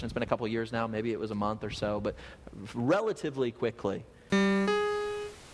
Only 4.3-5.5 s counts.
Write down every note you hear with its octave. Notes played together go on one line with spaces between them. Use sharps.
G3
G#4